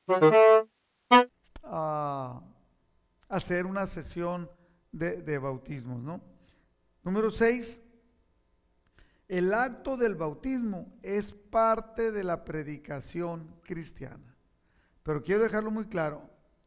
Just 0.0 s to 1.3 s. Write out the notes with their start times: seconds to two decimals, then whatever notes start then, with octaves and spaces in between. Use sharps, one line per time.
0.09 F#3
0.21 D#3
0.31 A3
1.12 B3